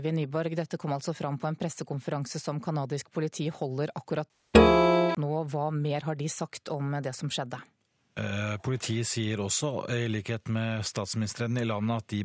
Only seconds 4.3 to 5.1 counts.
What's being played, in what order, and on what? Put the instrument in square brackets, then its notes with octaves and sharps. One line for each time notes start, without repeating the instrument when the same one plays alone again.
[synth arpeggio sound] D2 A#4 D#7 [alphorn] F3 [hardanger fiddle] E4 [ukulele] F#4 G#4